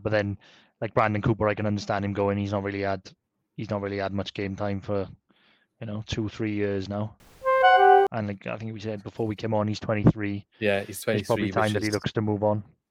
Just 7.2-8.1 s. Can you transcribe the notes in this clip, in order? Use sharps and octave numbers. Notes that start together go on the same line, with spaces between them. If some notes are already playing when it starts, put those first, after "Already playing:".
C5
F#5
G4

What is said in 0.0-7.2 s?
But then, like Brandon Cooper, I can understand him going. He's not really had he's not really had much game time for you know two or three years now.